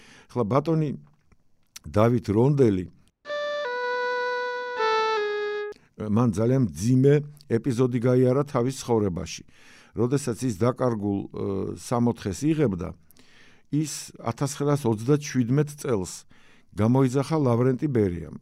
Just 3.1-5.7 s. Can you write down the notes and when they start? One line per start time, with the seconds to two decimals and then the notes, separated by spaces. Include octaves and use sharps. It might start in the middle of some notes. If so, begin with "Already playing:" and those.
3.27 D5
3.64 B4
4.79 A4
5.17 G#4